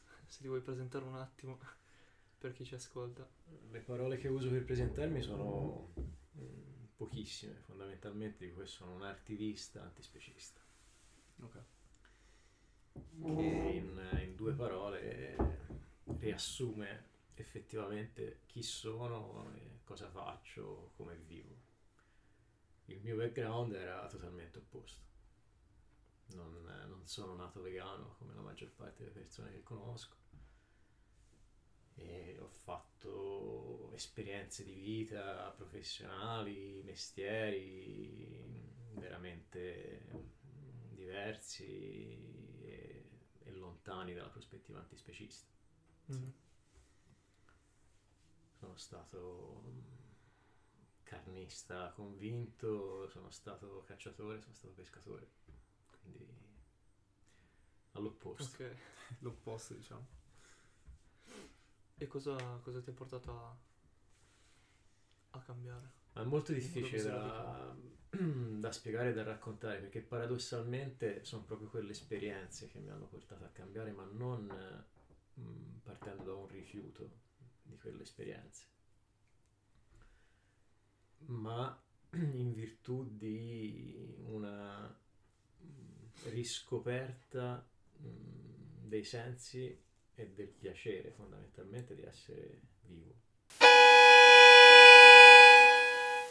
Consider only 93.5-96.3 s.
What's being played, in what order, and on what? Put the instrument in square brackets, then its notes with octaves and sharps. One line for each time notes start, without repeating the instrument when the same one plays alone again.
[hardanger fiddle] B4 G#5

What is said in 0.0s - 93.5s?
se ti vuoi presentare un attimo per chi ci ascolta. Le parole che uso per presentarmi sono mm, pochissime, fondamentalmente dico che sono un attivista antispecista. Ok che in, in due parole riassume effettivamente chi sono, cosa faccio, come vivo. Il mio background era totalmente opposto. Non, non, sono nato vegano come la maggior parte delle persone che conosco e ho fatto esperienze di vita professionali, mestieri veramente diversi e, e lontani dalla prospettiva antispecista. Mm-hmm. Sono stato mm, carnista convinto, sono stato cacciatore, sono stato pescatore, quindi all'opposto. Ok, l'opposto diciamo. E cosa, cosa ti ha portato a, a cambiare? È molto difficile da, da, spiegare e da raccontare perché paradossalmente sono proprio quelle esperienze che mi hanno portato a cambiare, ma non mh, mm, partendo da un rifiuto di quelle esperienze, ma in virtù di una mm, riscoperta mh, mm, dei sensi e del piacere fondamentalmente di essere vivo.